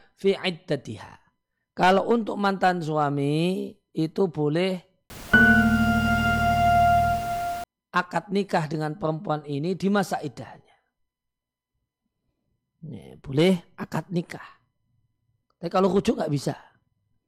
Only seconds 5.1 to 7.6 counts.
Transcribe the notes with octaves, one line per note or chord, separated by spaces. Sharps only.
D#1 A3 A#3 F5 F#6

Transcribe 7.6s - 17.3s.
akad nikah dengan perempuan ini di masa idahnya. Ini, boleh akad nikah. Tapi kalau rujuk nggak bisa.